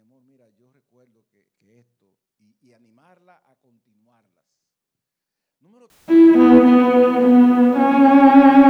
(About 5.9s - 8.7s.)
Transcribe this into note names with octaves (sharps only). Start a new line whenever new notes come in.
E4
B3
B3
B3
C#4